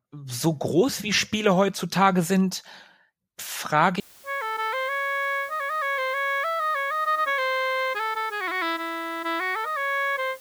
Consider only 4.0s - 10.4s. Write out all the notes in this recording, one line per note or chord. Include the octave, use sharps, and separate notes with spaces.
C#5
A4
A4
C5
C#5
D#5
C#5
D#5
C#5
C5
C#5
E5
D#5
C#5
D#5
D#5
D#5
C#5
C5
G#4
A4
A4
G#4
F#4
E4
F#4
E4
E4
E4
F#4
A4
D#5
C#5
C5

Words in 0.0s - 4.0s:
So groß wie Spiele heutzutage sind, frage